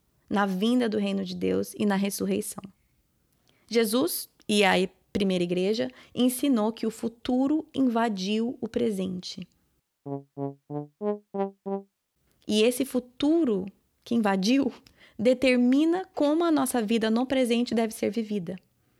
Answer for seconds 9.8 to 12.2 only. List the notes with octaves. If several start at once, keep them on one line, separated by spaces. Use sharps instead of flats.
C#3
C#3
D3
G#3
G3
G3